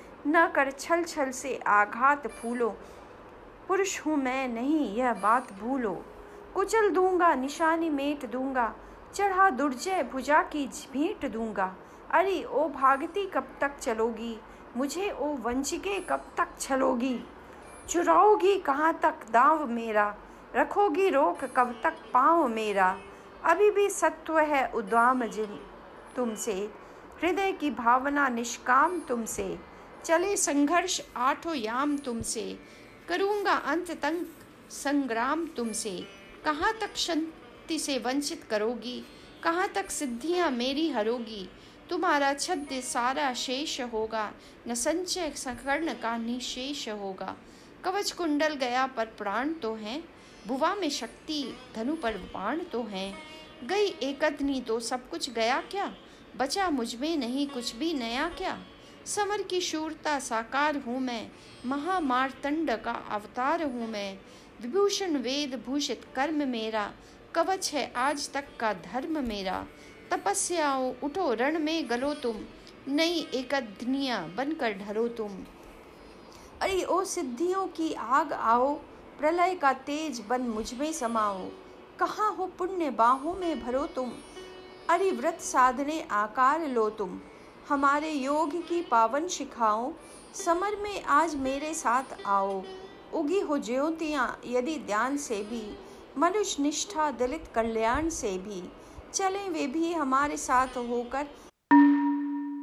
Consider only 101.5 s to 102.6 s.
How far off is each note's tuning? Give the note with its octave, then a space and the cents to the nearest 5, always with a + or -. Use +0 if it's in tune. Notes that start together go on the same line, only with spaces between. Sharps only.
D4 -45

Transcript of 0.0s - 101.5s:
न कर छल छल से आघात फूलो, पुरुष हूँ मैं नहीं, यह बात भूलो। कुचल दूँगा, निशानी मेट दूँगा, चढ़ा दुर्जय भुजा की भेंट दूँगा। अरे ओ भागती कब तक चलोगी, मुझे ओ वंचिके कब तक छलोगी चुराओगी कहाँ तक दाव मेरा? रखोगी रोक कब तक पाँव मेरा? अभी भी सत्व है उद्वाम जिन तुमसे। हृदय की भावना निष्काम तुमसे। चले संघर्ष, आठो याम तुमसे। करूँगा अंत तक संग्राम तुमसे। कहाँ तक शांति से वंचित करोगी? कहाँ तक सिद्धियाँ मेरी हरोगी? तुम्हारा छद्य सारा शेष होगा। न संचय सकर्ण का निशेष होगा। कवच कुंडल गया पर प्राण तो है, बुवा में शक्ति धनु पर बाण तो है। गई एकदनी तो सब कुछ गया क्या? बचा मुझमें नहीं कुछ भी नया क्या? समर की शूरता साकार हूँ मैं, महामारतंड का अवतार हूँ मैं। विभूषण वेद भूषित कर्म मेरा, कवच है आज तक का धर्म मेरा। तपस्याओ उठो, रण में गलो तुम, नई एकधनिया बनकर ढरो तुम। अरे, ओ सिद्धियों की आग आओ, प्रलय का तेज बन मुझमें समाओ। कहाँ हो पुण्य बाहों में भरो तुम? अरे, व्रत साधने आकार लो तुम। हमारे योग की पावन शिखाओ, समर में आज मेरे साथ आओ। उगी हो ज्योतियाँ, यदि ध्यान से भी, मनुष्य निष्ठा दलित कल्याण से भी। चलें वे भी हमारे साथ होकर,